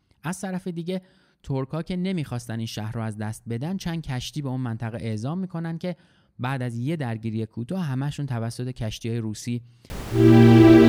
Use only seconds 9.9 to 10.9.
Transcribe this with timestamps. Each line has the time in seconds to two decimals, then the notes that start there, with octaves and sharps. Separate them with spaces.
10.09 A#2 E4 G4
10.39 E4 G4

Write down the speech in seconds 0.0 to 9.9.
از طرف دیگه ترکا که نمی‌خواستن این شهر رو از دست بدن چند کشتی به اون منطقه اعزام می‌کنن که بعد از یه درگیری کوتاه همشون توسط کشتی های روسی